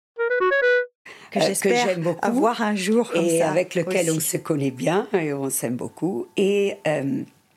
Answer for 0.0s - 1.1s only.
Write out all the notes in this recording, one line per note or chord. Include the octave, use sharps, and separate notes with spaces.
A#4
B4
F#4
C#5
B4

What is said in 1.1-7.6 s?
que euh, j'espère j'aime beaucoup. avoir un jour comme et ça avec lequel on se connaît bien et on s'aime beaucoup. Et euh,